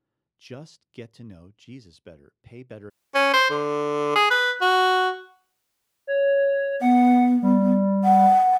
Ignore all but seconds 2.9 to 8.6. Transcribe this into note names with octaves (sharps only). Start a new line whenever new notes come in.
C#4
C5
D3
G#4
B4
F#4
C#5
B3 F#5
G3
F#5